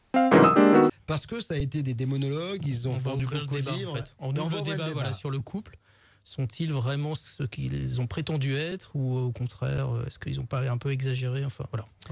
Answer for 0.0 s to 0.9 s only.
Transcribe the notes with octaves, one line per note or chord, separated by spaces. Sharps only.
C4 F5
C2 G#2 C#3 E3 F#3 A#4
D#6 E6
G#3 A#3 D4 G4
D#3 B3 F#4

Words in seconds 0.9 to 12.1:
parce que ça a été des démonologues, ils ont on vendu beaucoup de débat livres. en fait. On Et ouvre le ouvrir débat, voilà, sur le couple. Sont-ils vraiment ce qu'ils ont prétendu être ou au contraire, euh, est-ce qu'ils n'ont pas un peu exagéré Enfin voilà.